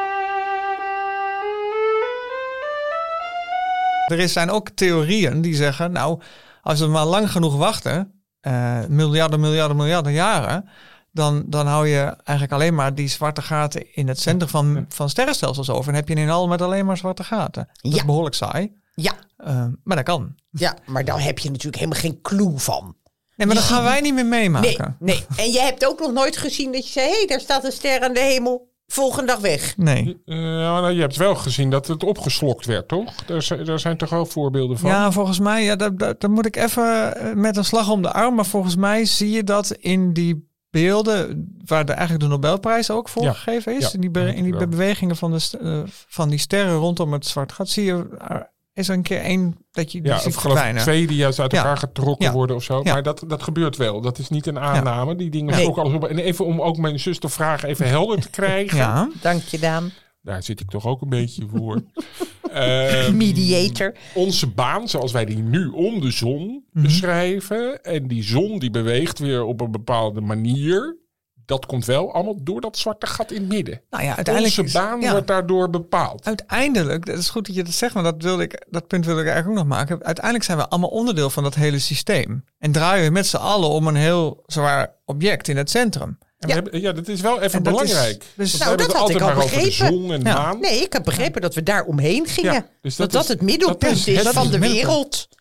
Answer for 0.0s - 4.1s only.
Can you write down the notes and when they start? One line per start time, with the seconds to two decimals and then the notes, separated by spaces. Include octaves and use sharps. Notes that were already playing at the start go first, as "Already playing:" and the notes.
Already playing: G4
0.81 G4
1.42 G#4
1.71 A4
2.02 B4
2.31 C5
2.62 D5
2.91 E5
3.22 F5
3.52 F#5